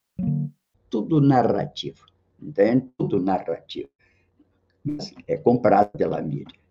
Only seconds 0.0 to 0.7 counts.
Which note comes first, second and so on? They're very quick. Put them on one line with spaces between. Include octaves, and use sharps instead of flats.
F#3 A#3 D3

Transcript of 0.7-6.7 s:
tudo narrativo, entende? Tudo narrativo. Mas é comprado pela mídia.